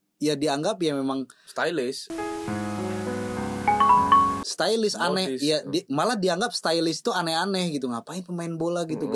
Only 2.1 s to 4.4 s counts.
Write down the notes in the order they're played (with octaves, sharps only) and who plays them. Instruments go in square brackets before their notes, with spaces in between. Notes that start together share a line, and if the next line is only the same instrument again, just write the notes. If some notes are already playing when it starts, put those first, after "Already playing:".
Already playing: [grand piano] E4
G#4
G#2
F#3
B3
C#2
[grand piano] G#3 [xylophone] G#5
[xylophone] C#6
B5
[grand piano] F#2
[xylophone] C#6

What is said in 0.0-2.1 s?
ya dianggap ya memang stylish.